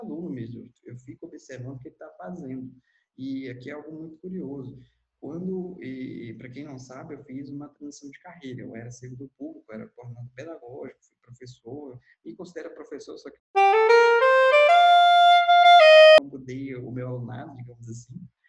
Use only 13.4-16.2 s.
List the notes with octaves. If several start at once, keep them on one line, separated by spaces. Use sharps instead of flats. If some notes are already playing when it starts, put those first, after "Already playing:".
G4
A4
A#4
C5
D5
F5
F5
F5
D#5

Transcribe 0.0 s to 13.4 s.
aluno mesmo, eu fico observando o que ele está fazendo. E aqui é algo muito curioso. Quando, para quem não sabe, eu fiz uma transição de carreira. Eu era servidor público, era coordenador pedagógico, fui professor, me considero professor, só que